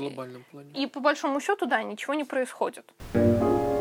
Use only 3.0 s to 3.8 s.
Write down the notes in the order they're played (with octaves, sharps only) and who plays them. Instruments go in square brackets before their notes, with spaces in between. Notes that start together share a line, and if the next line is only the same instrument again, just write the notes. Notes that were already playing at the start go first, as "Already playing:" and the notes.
[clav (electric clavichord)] G2 A#2 [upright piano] G3
[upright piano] C#4 F4 G#4